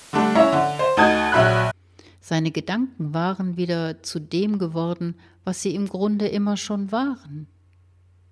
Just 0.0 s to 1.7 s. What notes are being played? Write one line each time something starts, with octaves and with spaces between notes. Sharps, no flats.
D3 G3 A3 D4
C#4 E4 C#5 E5 A#5
D3
C5
D2 D#4 F#4 A5 D#6 G#6
A#1 F#3 E5 B5 F#6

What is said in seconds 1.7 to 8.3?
Seine Gedanken waren wieder zu dem geworden, was sie im Grunde immer schon waren.